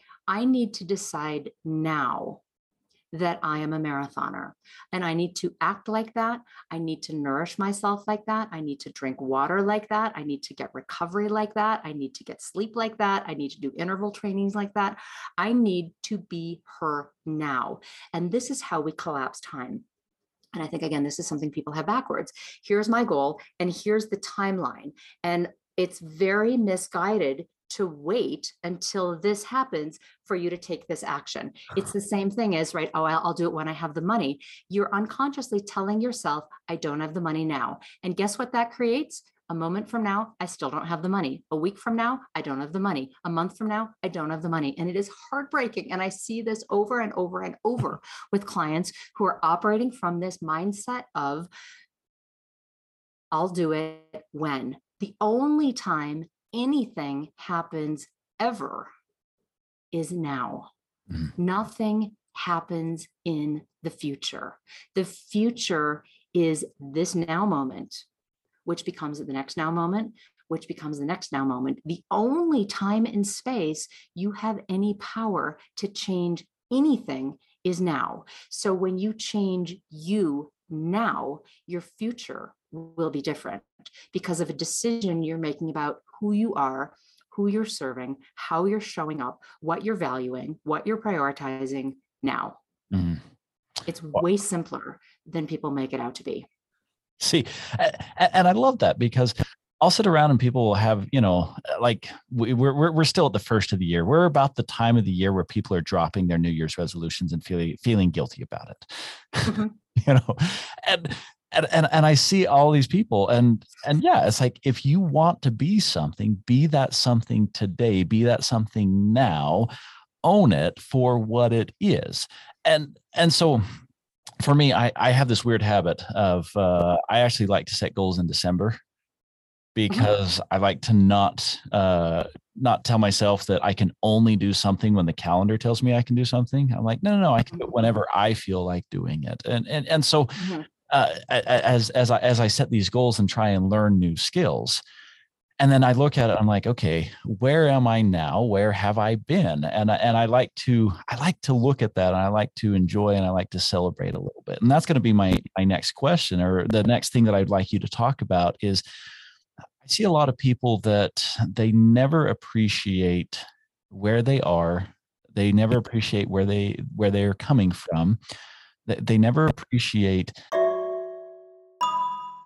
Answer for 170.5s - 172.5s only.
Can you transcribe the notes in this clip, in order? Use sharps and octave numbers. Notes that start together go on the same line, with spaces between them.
F#4 D5 E5 C#6
B5 D#6